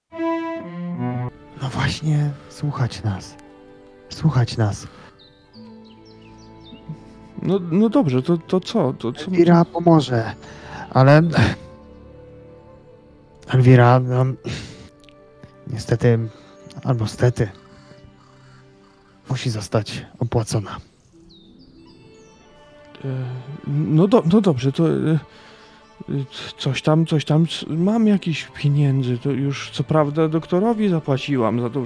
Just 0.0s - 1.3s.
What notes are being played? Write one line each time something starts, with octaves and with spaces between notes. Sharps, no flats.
E4
F3
B2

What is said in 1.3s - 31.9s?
No właśnie, słuchać nas. Słuchać nas. No, no dobrze, to, to co? To co? Elwira pomoże, ale... Elwira, no, niestety Albo stety. Musi zostać opłacona. E, No, do, no dobrze, to e, e, coś tam, coś tam, mam jakieś pieniędzy, to już co prawda doktorowi zapłaciłam za to